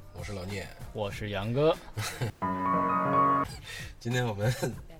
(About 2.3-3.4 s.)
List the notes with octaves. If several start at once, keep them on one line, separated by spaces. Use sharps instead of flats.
F#2 B5
C#6
F#1
D#6
C#3
C#6